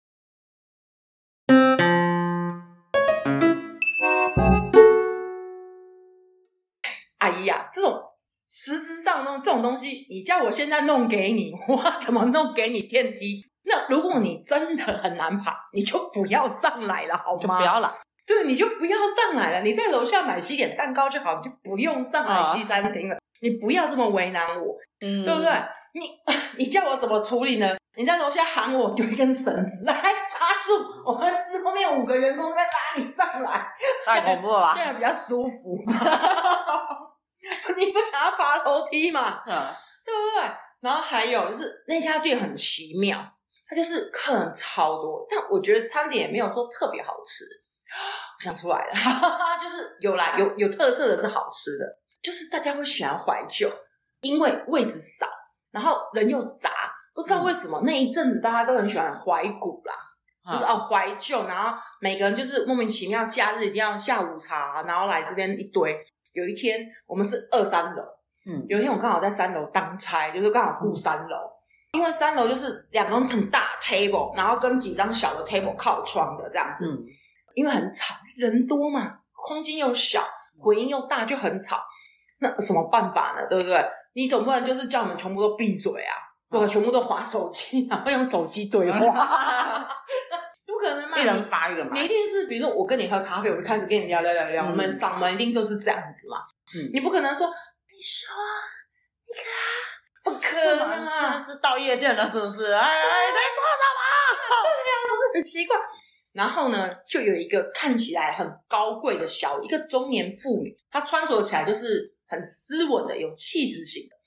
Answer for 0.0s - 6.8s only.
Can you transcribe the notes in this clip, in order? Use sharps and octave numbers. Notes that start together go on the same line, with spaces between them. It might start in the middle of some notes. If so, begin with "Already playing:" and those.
C4
F3
C#5
D#5
C#3
E4
E7
D#4 F#4 C5
C2 F#3 A3 G#4 G5
G#4
F#4 A4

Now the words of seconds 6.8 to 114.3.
阿姨呀，这种实质上的这种东西，你叫我现在弄给你，我怎么弄给你电梯？那如果你真的很难爬，你就不要上来了，好吗？就不要了。对，你就不要上来了。你在楼下买西点蛋糕就好，你就不用上来西餐厅了。哦、你不要这么为难我，嗯，对不对？你你叫我怎么处理呢？你在楼下喊我，有一根绳子来插住，我们四后面五个员工在拉你上来，太恐怖了吧？这样比较舒服。你不想要爬楼梯嘛？嗯，对不对？然后还有就是那家店很奇妙。它就是客人超多，但我觉得餐点也没有说特别好吃。我想出来了，就是有啦有有特色的是好吃的，就是大家会喜欢怀旧，因为位置少，然后人又杂，不知道为什么、嗯、那一阵子大家都很喜欢怀古啦，嗯、就是哦怀旧，然后每个人就是莫名其妙假日一定要下午茶，然后来这边一堆。有一天我们是二三楼，嗯，有一天我刚好在三楼当差，就是刚好顾三楼。嗯因为三楼就是两张很大 table，然后跟几张小的 table 靠窗的这样子。嗯，因为很吵，人多嘛，空间又小，回音又大，就很吵。那什么办法呢？对不对？你总不能就是叫我们全部都闭嘴啊，或者全部都划手机，然后用手机对话。不可能嘛？一人发一个嘛。你一定是，比如说我跟你喝咖啡，我就开始跟你聊聊聊聊，嗯、我们嗓门一定就是这样子嘛。嗯，你不可能说，你说，你看，不可能啊！是到夜店了，是不是？哎哎，在做什么？对呀，不是很奇怪。然后呢，就有一个看起来很高贵的小一个中年妇女，她穿着起来就是很斯文的，有气质型的。